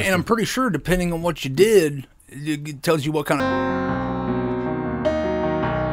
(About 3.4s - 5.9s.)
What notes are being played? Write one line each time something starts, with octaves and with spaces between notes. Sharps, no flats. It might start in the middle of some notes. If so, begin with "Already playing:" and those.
Already playing: F#1 C4
F#3
F#2
B1
F#3
B2
F#3
D#3
D#2
D#2 D#4
F#3
D#3
B1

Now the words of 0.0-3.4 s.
And I'm pretty sure, depending on what you did, it it tells you what kind